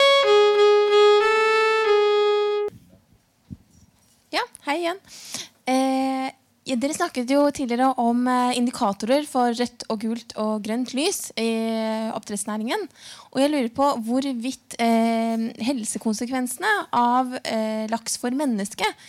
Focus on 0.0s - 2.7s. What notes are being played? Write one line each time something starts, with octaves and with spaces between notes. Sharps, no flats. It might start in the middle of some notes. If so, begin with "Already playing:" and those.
Already playing: C#5
G#4
G#4
G#4
A4
G#4